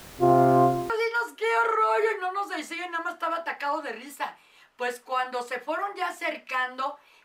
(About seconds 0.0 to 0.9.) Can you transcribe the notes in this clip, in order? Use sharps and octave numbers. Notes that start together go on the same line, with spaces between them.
C3 F4